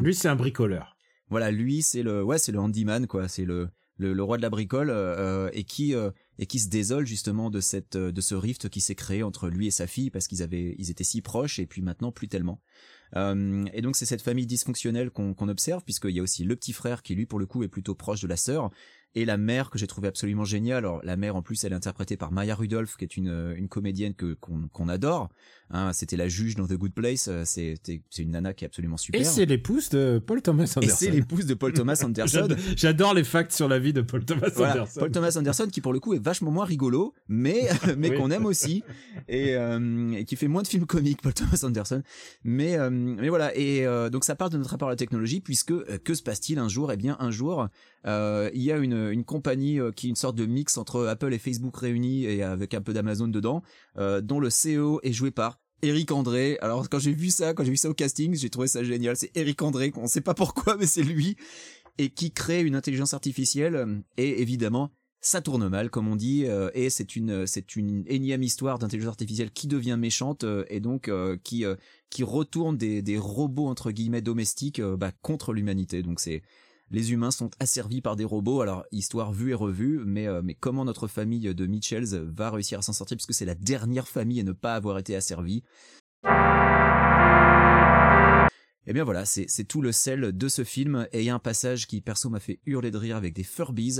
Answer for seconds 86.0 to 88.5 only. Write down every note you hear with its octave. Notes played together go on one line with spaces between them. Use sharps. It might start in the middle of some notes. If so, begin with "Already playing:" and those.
D2 C#3 E3 G3 A#3 G4
F4
G4